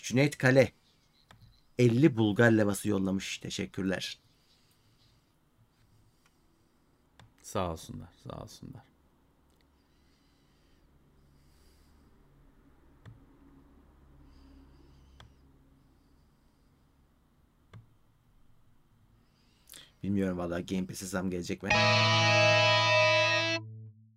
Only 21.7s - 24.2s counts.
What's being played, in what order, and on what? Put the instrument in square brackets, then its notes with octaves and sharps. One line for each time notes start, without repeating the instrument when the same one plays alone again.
[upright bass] A2 [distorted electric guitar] E4 G#5 [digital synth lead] D#5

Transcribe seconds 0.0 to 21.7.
Cüneyt Kale. 50 Bulgar levası yollamış. Teşekkürler. Sağ olsunlar, sağ olsunlar. Bilmiyorum valla Game Pass'e zam gelecek mi?